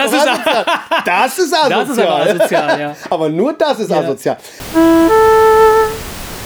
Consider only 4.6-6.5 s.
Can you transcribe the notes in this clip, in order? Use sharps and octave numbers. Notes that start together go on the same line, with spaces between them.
E4
A4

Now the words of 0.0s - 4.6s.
Das ist- asozial. Das ist asozial. Das ist aber asozial, ja. Aber nur das ist Ja. asozial.